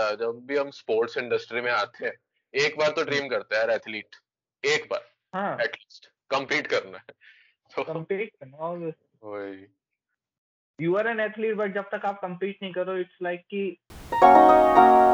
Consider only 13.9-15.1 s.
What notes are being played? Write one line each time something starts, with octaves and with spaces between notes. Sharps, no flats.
A#5
F#3 A#3 C#4 C#5 C#6
D#4 D#5
D#4 D#5
F#3 A#3 C#4 A#4 A#5